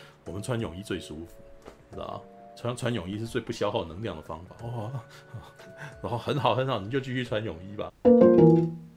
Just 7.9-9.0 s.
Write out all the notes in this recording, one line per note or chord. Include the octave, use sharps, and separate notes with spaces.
A#3 B4
F3 C5
E3 A#4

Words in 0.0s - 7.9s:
我们穿泳衣最舒服，知道吗？穿穿泳衣是最不消耗能量的方法哦。然后很好很好，你就继续穿泳衣吧。